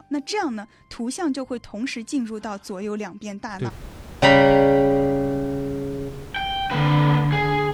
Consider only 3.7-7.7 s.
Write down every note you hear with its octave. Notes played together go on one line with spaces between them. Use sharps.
C#3 G3 A#5 B5
G5
D3 A#3 B4
G#4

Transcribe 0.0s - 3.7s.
那这样呢，图像就会同时进入到左右两边大脑。